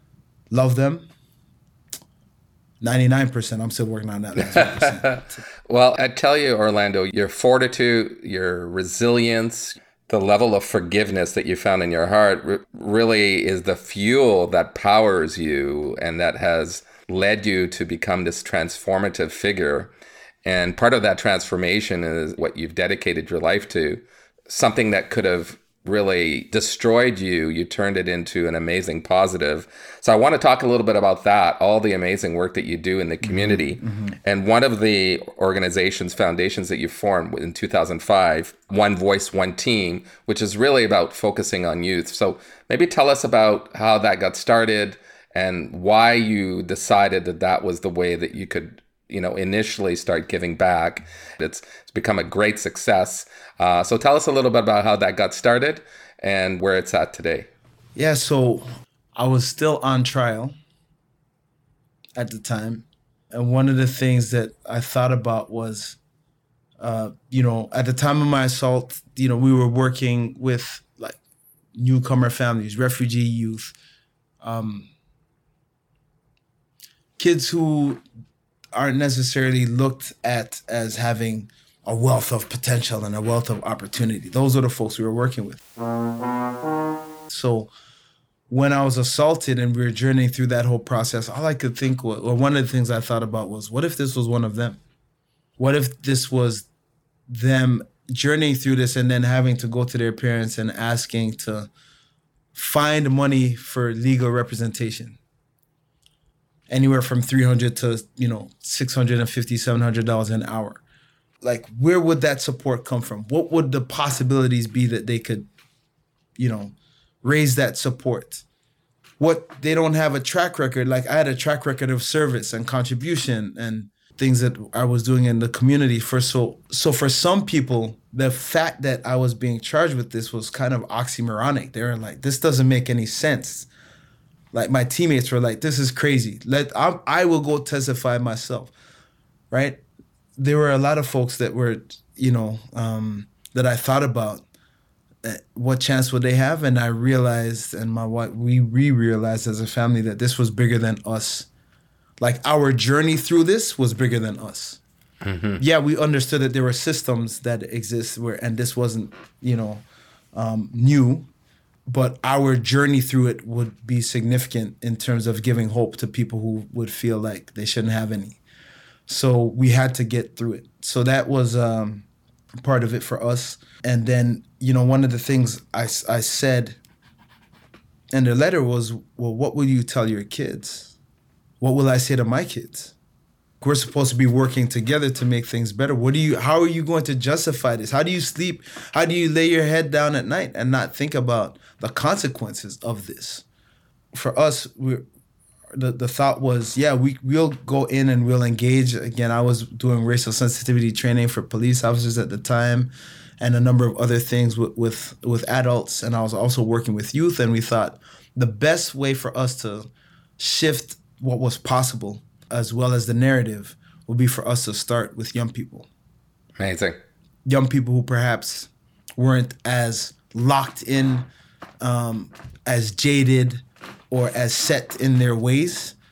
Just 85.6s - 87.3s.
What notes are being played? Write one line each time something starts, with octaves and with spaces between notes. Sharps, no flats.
A#2
B2
D#3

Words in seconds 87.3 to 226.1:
So when I was assaulted and we were journeying through that whole process, all I could think was, or one of the things I thought about was, what if this was one of them? What if this was them journeying through this and then having to go to their parents and asking to find money for legal representation? Anywhere from 300 to you know 650 700 dollars an hour. Like where would that support come from? What would the possibilities be that they could you know raise that support? What they don't have a track record. Like i had a track record of service and contribution and things that i was doing in the community for so so for some people the fact that i was being charged with this was kind of oxymoronic. They were like this doesn't make any sense like my teammates were like, "This is crazy. Let I'm, I will go testify myself." Right? There were a lot of folks that were, you know, um, that I thought about. Uh, what chance would they have? And I realized, and my wife, we re realized as a family that this was bigger than us. Like our journey through this was bigger than us. Mm-hmm. Yeah, we understood that there were systems that exist where, and this wasn't, you know, um, new but our journey through it would be significant in terms of giving hope to people who would feel like they shouldn't have any. So we had to get through it. So that was um, part of it for us. And then, you know, one of the things I, I said in the letter was, well, what will you tell your kids? What will I say to my kids? We're supposed to be working together to make things better. What do you how are you going to justify this? How do you sleep? How do you lay your head down at night and not think about the consequences of this? For us we the, the thought was yeah we, we'll go in and we'll engage. Again i was doing racial sensitivity training for police officers at the time and a number of other things with, with with adults. And i was also working with youth and we thought the best way for us to shift what was possible as well as the narrative will be for us to start with young people. Amazing. Young people who perhaps weren't as locked in, um, as jaded, or as set in their ways,